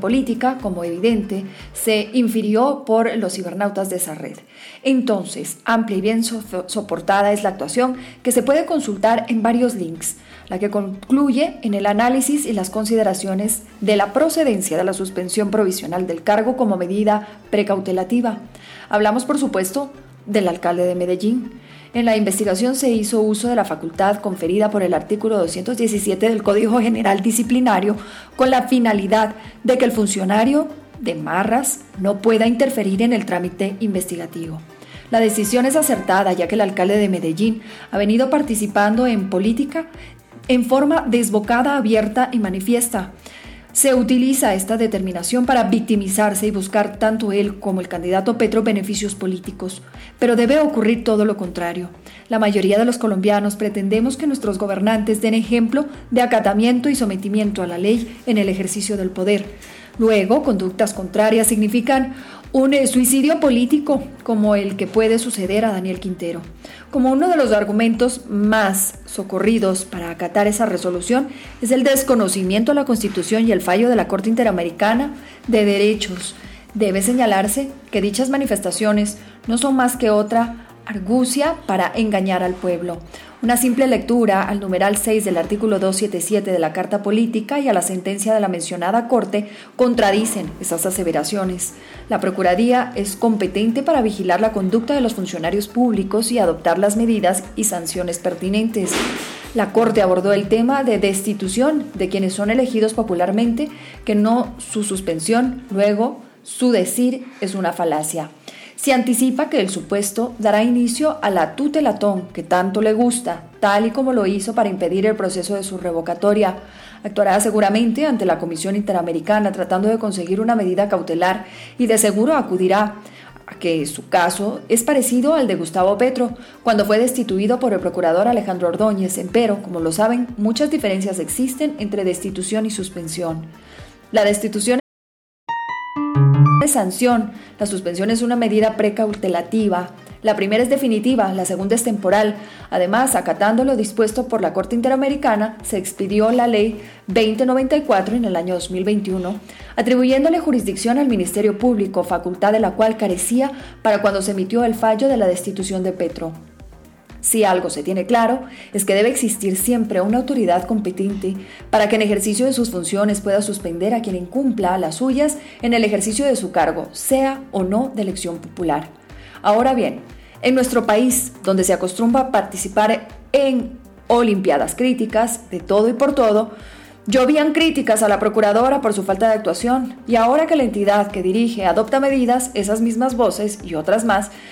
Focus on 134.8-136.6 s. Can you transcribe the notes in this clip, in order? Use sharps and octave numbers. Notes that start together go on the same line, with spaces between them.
A#5
B5
D4
C#3
D3
D6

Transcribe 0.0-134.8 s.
política, como evidente, se infirió por los cibernautas de esa red. Entonces, amplia y bien soportada es la actuación que se puede consultar en varios links, la que concluye en el análisis y las consideraciones de la procedencia de la suspensión provisional del cargo como medida precautelativa. Hablamos, por supuesto, del alcalde de Medellín, en la investigación se hizo uso de la facultad conferida por el artículo 217 del Código General Disciplinario con la finalidad de que el funcionario de Marras no pueda interferir en el trámite investigativo. La decisión es acertada ya que el alcalde de Medellín ha venido participando en política en forma desbocada, abierta y manifiesta se utiliza esta determinación para victimizarse y buscar tanto él como el candidato Petro beneficios políticos, pero debe ocurrir todo lo contrario. La mayoría de los colombianos pretendemos que nuestros gobernantes den ejemplo de acatamiento y sometimiento a la ley en el ejercicio del poder. Luego, conductas contrarias significan un suicidio político como el que puede suceder a Daniel Quintero. Como uno de los argumentos más socorridos para acatar esa resolución es el desconocimiento de la Constitución y el fallo de la Corte Interamericana de Derechos. Debe señalarse que dichas manifestaciones no son más que otra argucia para engañar al pueblo. Una simple lectura al numeral 6 del artículo 277 de la Carta Política y a la sentencia de la mencionada Corte contradicen esas aseveraciones. La Procuraduría es competente para vigilar la conducta de los funcionarios públicos y adoptar las medidas y sanciones pertinentes. La Corte abordó el tema de destitución de quienes son elegidos popularmente, que no su suspensión, luego su decir es una falacia. Se anticipa que el supuesto dará inicio a la tutelatón que tanto le gusta, tal y como lo hizo para impedir el proceso de su revocatoria. Actuará seguramente ante la Comisión Interamericana tratando de conseguir una medida cautelar y de seguro acudirá a que su caso es parecido al de Gustavo Petro, cuando fue destituido por el procurador Alejandro Ordóñez, pero, como lo saben, muchas diferencias existen entre destitución y suspensión. La destitución